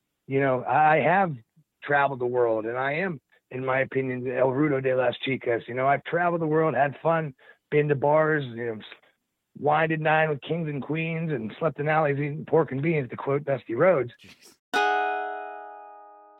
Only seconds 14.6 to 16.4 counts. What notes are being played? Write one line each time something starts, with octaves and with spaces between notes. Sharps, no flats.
D#4 G#4 E5 F#5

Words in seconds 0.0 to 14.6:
you know I have traveled the world and I am, in my opinion, El Rudo de las Chicas. You know, I've traveled the world, had fun, been to bars, you know, wined at nine with kings and queens, and slept in alleys eating pork and beans, to quote Dusty Rhodes. Jeez.